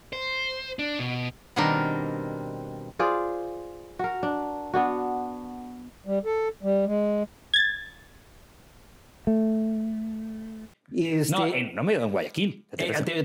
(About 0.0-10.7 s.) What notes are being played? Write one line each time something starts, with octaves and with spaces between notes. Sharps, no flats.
C5
D4
B2
B2 D#3 G3 C4 D4 A#4
F4 G#4 C5 D5
F#4 A#4
D4
B3 D4 F#4
G3
A4
G3
G#3
G#6 A6
A3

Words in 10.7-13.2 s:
Este, no, en, no me en Guayaquil. Eh,